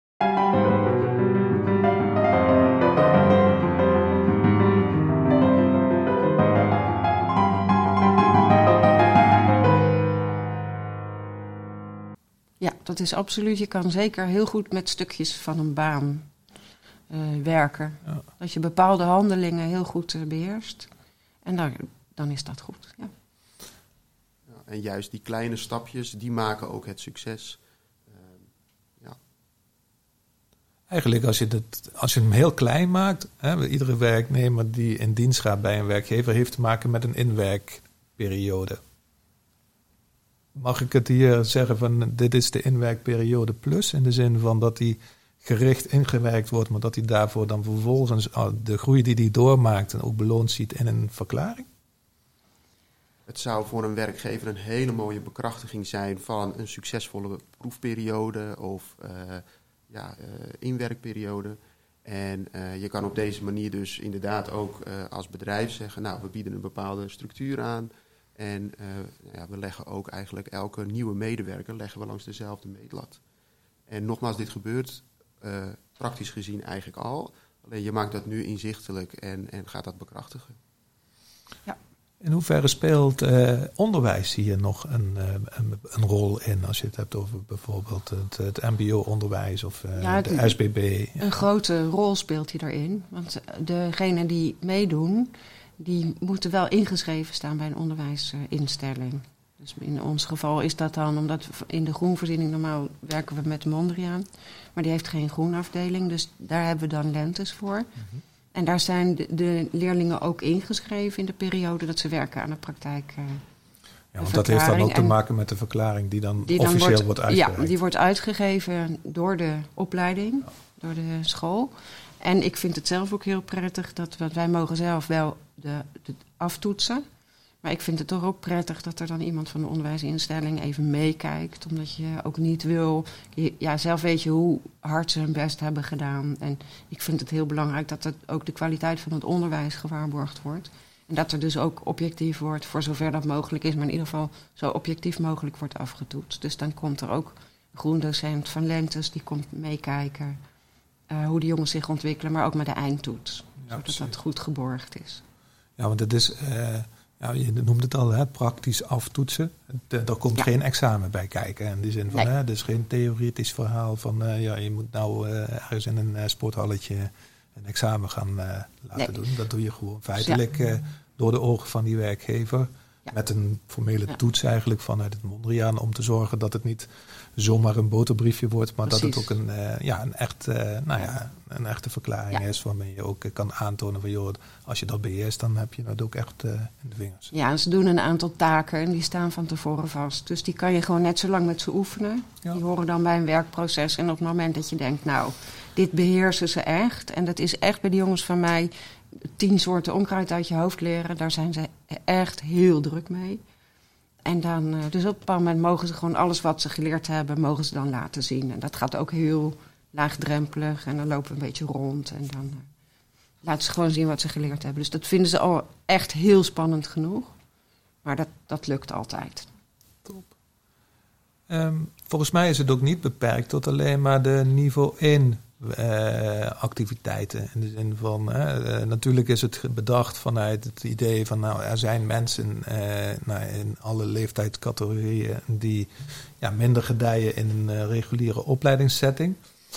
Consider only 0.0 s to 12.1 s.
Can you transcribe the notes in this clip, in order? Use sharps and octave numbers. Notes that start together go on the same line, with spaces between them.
G3 F5 G#5
G3 G5 B5
G#2 C5
B4
G#2 C5
B2
B2
G3
G3
G#2
G3
G3 D5 F5
G#2
F2 D#5
F5
F2 C5 D#5
C3 C5 D#5
F2
F3 B4 D5
D3 C5 D#5
G2 C5
D3 C5
F2
F2
G3 C5
F2
G3
G#2
G#2
G3
F2
D#3
C3
C3
D5
G2 C5
F3
F3 C5
F3
G3 B4
B4
D#3 C5
G#2 C5 D#5
G#2 D5 F5
F2 F5 G#5
F2
F2 F5 G#5
F2
C6
G2 G5 B5
G2
G2 G#5 C6
G2
C6
G3 G5 B5
G#2 G#5 C6
G#2 G5 B5
G#2 D#5 G5
F3 C5 D#5
G#2 D#5 G5
F3 F5 G#5
G#2 F5 G#5
G#2 F5 G#5
G#2 C5
D#3 B4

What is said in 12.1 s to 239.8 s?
Ja, dat is absoluut. Je kan zeker heel goed met stukjes van een baan uh, werken. Ja. Dat je bepaalde handelingen heel goed uh, beheerst. En dan, dan is dat goed. Ja. ja. en juist die kleine stapjes, die maken ook het succes. Uh, ja. Eigenlijk als je, dat, als je hem heel klein maakt, hè, iedere werknemer die in dienst gaat bij een werkgever heeft te maken met een inwerkperiode. Mag ik het hier zeggen van dit is de inwerkperiode plus in de zin van dat die gericht ingewerkt wordt, maar dat hij daarvoor dan vervolgens ah, de groei die hij doormaakt en ook beloond ziet in een verklaring? Het zou voor een werkgever een hele mooie bekrachtiging zijn van een succesvolle proefperiode of uh, ja, uh, inwerkperiode. En uh, je kan op deze manier dus inderdaad ook als bedrijf zeggen, nou we bieden een bepaalde structuur aan. En uh, ja, we leggen ook eigenlijk elke nieuwe medewerker leggen we langs dezelfde meetlat. En nogmaals, dit gebeurt uh, praktisch gezien eigenlijk al. Alleen je maakt dat nu inzichtelijk en, en gaat dat bekrachtigen. Ja. In hoeverre speelt uh, onderwijs hier nog een, een, een, rol in? Als je het hebt over bijvoorbeeld het, het MBO-onderwijs of ja, de SBB. Een grote rol speelt hij daarin. Want degenen die meedoen, die moeten wel ingeschreven staan bij een onderwijsinstelling. Dus in ons geval is dat dan, omdat in de groenvoorziening normaal werken we met Mondriaan. Maar die heeft geen groenafdeling, dus daar hebben we dan lentes voor. Mhm. En daar zijn de, leerlingen ook ingeschreven in de periode dat ze werken aan de praktijk. Uh, ja, want dat heeft dan ook te maken met de verklaring die dan officieel wordt, uitgegeven. Ja, die wordt uitgegeven door de opleiding, door de school. En ik vind het zelf ook heel prettig dat want wij mogen zelf wel de, de aftoetsen. Maar ik vind het toch ook prettig dat er dan iemand van de onderwijsinstelling even meekijkt. Omdat je ook niet wil. Ja, zelf weet je hoe hard ze hun best hebben gedaan. En ik vind het heel belangrijk dat het ook de kwaliteit van het onderwijs gewaarborgd wordt. En dat er dus ook objectief wordt, voor zover dat mogelijk is, maar in ieder geval zo objectief mogelijk wordt afgetoetst. Dus dan komt er ook een groendocent van Lentes, die komt meekijken uh, hoe de jongens zich ontwikkelen, maar ook met de eindtoets. Ja, zodat dat goed geborgd is. Ja, want het is, uh, ja, je noemt het al, hè, praktisch aftoetsen. Er komt geen examen bij kijken. In die zin van, nee. hè, dus geen theoretisch verhaal van, uh, ja, je moet nou ergens in een sporthalletje een examen gaan laten doen. Dat doe je gewoon feitelijk door de ogen van die werkgever. Met een formele toets eigenlijk vanuit het Mondriaan om te zorgen dat het niet zomaar een boterbriefje wordt, maar dat het ook een, uh, ja, een, echt, uh, nou ja, een echte verklaring is waarmee je ook kan aantonen van joh, als je dat beheerst, dan heb je dat ook echt uh, in de vingers. Ja, en ze doen een aantal taken en die staan van tevoren vast. Dus die kan je gewoon net zo lang met ze oefenen. Die horen dan bij een werkproces. En op het moment dat je denkt, nou, dit beheersen ze echt. En dat is echt bij de jongens van mij tien soorten onkruid uit je hoofd leren. Daar zijn ze echt heel druk mee. En dan, uh, dus op een bepaald moment mogen ze gewoon alles wat ze geleerd hebben, mogen ze dan laten zien. En dat gaat ook heel laagdrempelig. En dan lopen we een beetje rond. En dan uh, laten ze gewoon zien wat ze geleerd hebben. Dus dat vinden ze al echt heel spannend genoeg. Maar dat, dat lukt altijd. Top. Um, volgens mij is het ook niet beperkt tot alleen maar de niveau 1 uh, activiteiten. In de zin van, uh, natuurlijk is het bedacht vanuit het idee van, nou, er zijn mensen nou, in alle leeftijdscategorieën die ja, minder gedijen in een reguliere opleidingssetting.